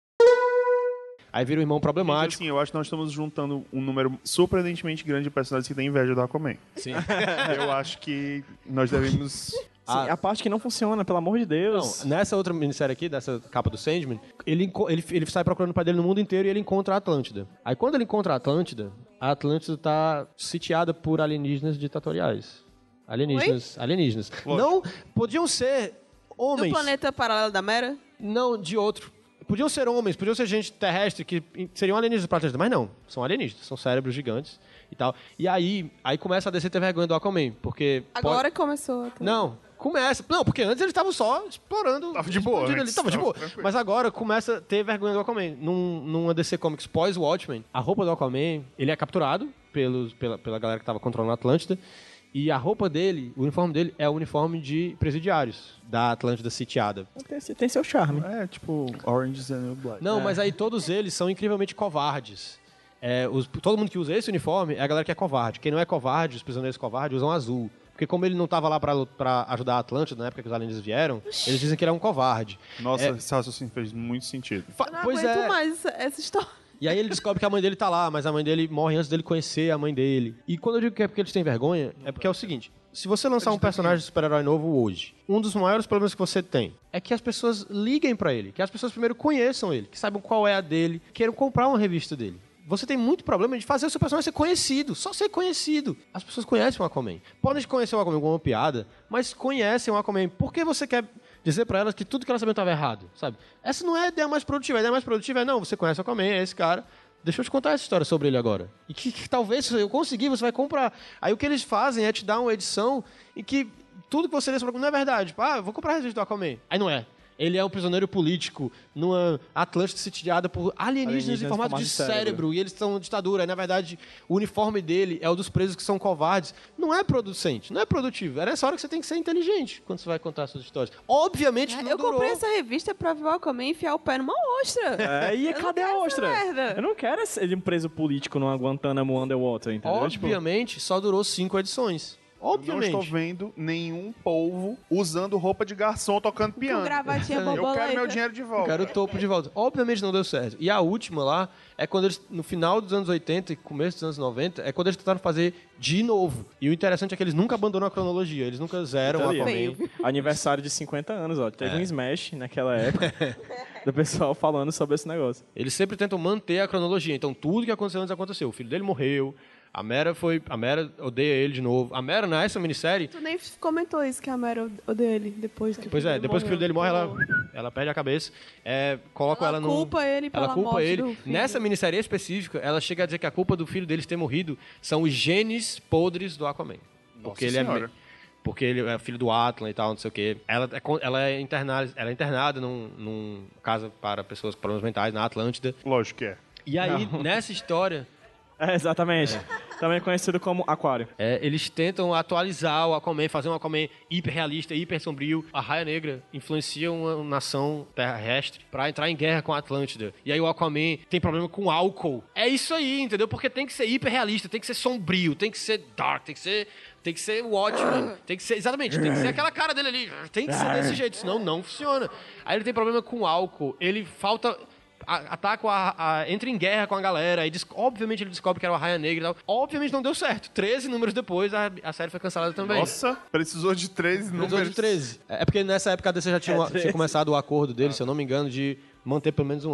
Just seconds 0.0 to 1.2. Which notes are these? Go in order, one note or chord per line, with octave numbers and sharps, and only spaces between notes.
A#4
B4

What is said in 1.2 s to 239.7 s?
Aí vira um irmão Gente, problemático. assim, eu acho que nós estamos juntando um número surpreendentemente grande de personagens que têm inveja do Aquaman. Sim. Eu acho que nós devemos... Sim, a parte que não funciona, pelo amor de Deus. Não, nessa outra minissérie aqui, dessa capa do Sandman, ele, ele, ele sai procurando o pai dele no mundo inteiro e ele encontra a Atlântida. Aí quando ele encontra a Atlântida, a Atlântida tá sitiada por alienígenas ditatoriais. Alienígenas. Alienígenas. Não, podiam ser Do homens. planeta paralelo da Mera? Não, de outro. Podiam ser homens, podiam ser gente terrestre que seriam alienígenas do planeta, mas não. São alienígenas, são cérebros gigantes e tal. E aí, aí começa a descer ter vergonha do Aquaman, porque... pode- Agora que começou. tá? Não, começa. Não, porque antes eles estavam só explorando. Tava de boa antes, ali, Tava de tava boa. tranquilo. Mas agora começa a ter vergonha do Aquaman. Num, numa DC Comics pós-Watchmen, a roupa do Aquaman, ele é capturado pelos, pela, pela galera que tava controlando a Atlântida. E a roupa dele, o uniforme dele é o uniforme de presidiários da Atlântida sitiada. Tem, tem seu charme. É, tipo, Orange is the New Black. Não, mas aí todos eles são incrivelmente covardes. É, os- todo mundo que usa esse uniforme é a galera que é covarde. Quem não é covarde, os prisioneiros covardes usam azul. Porque como ele não tava lá pra ajudar a Atlântida na época que os alienígenas vieram, eles dizem que ele é um covarde. Nossa, É. esse raciocínio fez muito sentido. Fa- não pois aguento é. mais essa, essa história. E aí ele descobre que a mãe dele tá lá, mas a mãe dele morre antes dele conhecer a mãe dele. E quando eu digo que é porque eles têm vergonha, é porque é o seguinte: se você lançar um personagem de super-herói novo hoje, um dos maiores problemas que você tem é que as pessoas liguem pra ele, que as pessoas primeiro conheçam ele, que saibam qual é a dele, queiram comprar uma revista dele. Você tem muito problema de fazer o seu personagem ser conhecido, só ser conhecido. As pessoas conhecem o Aquaman. Podem conhecer o Aquaman com uma piada, mas conhecem o Aquaman. Por que você quer dizer pra elas que tudo que elas sabiam estava errado, sabe? Essa não é a ideia mais produtiva. A ideia mais produtiva é, não, você conhece o Aquaman, é esse cara. Deixa eu te contar essa história sobre ele agora. E que, que talvez, se eu conseguir, você vai comprar. Aí o que eles fazem é te dar uma edição em que tudo que você lê sobre não é verdade. Tipo, ah, vou comprar a revista do Aquaman. Aí não é. Ele é um prisioneiro político numa Atlântida sitiada por alienígenas, Alienígenas em formato formato de de cérebro. cérebro. E eles estão na ditadura. Aí, na verdade, o uniforme dele é o dos presos que são covardes. Não é producente, não é produtivo. Era essa hora que você tem que ser inteligente quando você vai contar suas histórias. Obviamente que não eu durou. comprei essa revista pra ver o Aquaman e enfiar o pé numa ostra. É, e Eu cadê a ostra? merda. Eu não quero ser um preso político numa Guantanamo Underwater, entendeu? Tipo, Obviamente, só durou cinco edições. Eu não Obviamente. estou vendo nenhum polvo usando roupa de garçom tocando piano. Gravatinha Eu quero meu dinheiro de Eu volta. quero o topo de volta. Obviamente não deu certo. E a última lá é quando eles, no final dos anos 80 e começo dos anos 90, é quando eles tentaram fazer de novo. E o interessante é que eles nunca abandonam a cronologia. Eles nunca zeram o. Aquaman. aniversário de 50 anos, ó. É. Teve um Smash naquela época do pessoal falando sobre esse negócio. Eles sempre tentam manter a cronologia. Então tudo que aconteceu antes aconteceu. O filho dele morreu. A Mera foi. A Mera odeia ele de novo. A Mera, nessa minissérie. Tu nem comentou isso que a Mera odeia ele depois que o Pois é, depois que o filho dele morre, ela, morreu. ela perde a cabeça. É, coloca Ela ela, no. culpa ele pela Ela culpa morte ele. do filho. Nessa minissérie específica, ela chega a dizer que a culpa do filho deles ter morrido são os genes podres do Aquaman. Porque ele é. Senhora. Porque ele é filho do Atlan e tal, não sei o quê. Ela é, ela é internada, ela é internada num, num casa para pessoas com problemas mentais na Atlântida. Lógico que é. E aí, nessa história, É, exatamente. Também conhecido como Aquário. É, eles tentam atualizar o Aquaman, fazer um Aquaman hiper realista, hiper sombrio. A Raia Negra influencia uma nação terrestre pra entrar em guerra com a Atlântida. E aí o Aquaman tem problema com álcool. É isso aí, entendeu? Porque tem que ser hiper realista, tem que ser sombrio, tem que ser dark, tem que ser tem que ser Watchmen, tem que ser exatamente, tem que ser aquela cara dele ali, tem que ser desse jeito, senão não funciona. Aí ele tem problema com álcool, ele falta ataca a, a- entra em guerra com a galera e des- obviamente ele descobre que era o Raia Negra e tal. Obviamente não deu certo. 13 números depois a, a série foi cancelada também. Nossa, precisou de 13 Precisou números. de 13. É é porque nessa época a DC já tinha, É, uma- 13. tinha começado o acordo dele, se eu não me engano, de manter pelo menos um